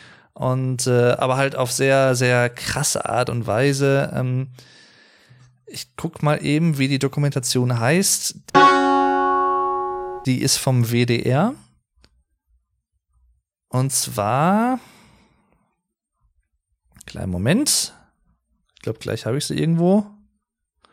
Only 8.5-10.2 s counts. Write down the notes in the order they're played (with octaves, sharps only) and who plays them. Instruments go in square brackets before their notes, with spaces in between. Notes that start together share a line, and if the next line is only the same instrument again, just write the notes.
[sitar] C#4 F#4